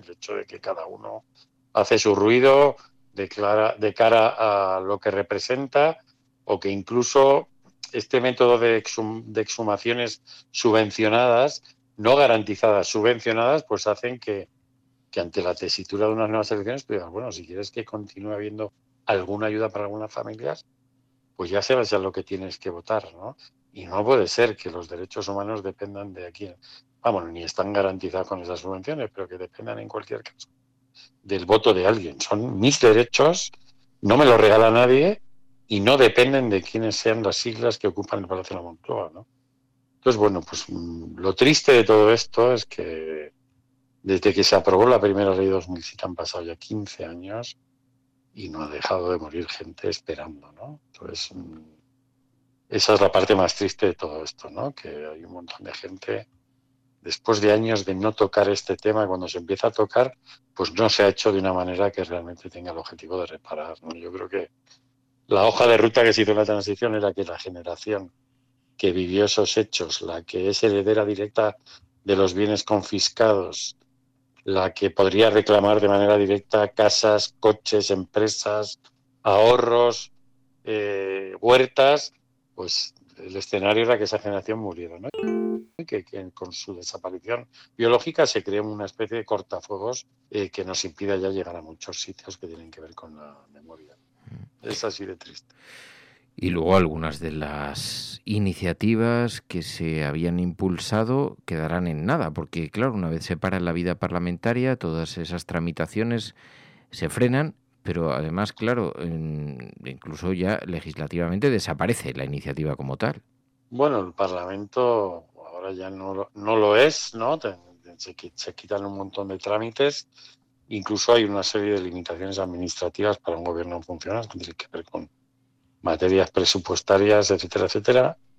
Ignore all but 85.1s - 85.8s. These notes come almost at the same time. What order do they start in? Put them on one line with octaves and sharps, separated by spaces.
A4 G4 A3 F4